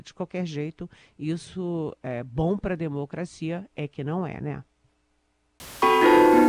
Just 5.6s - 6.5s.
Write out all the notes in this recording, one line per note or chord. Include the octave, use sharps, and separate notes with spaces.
C4 F#4 A4 G5 B5 C#6
D#4 F4 F#4 B4 C5 A5
B3 C4 D#4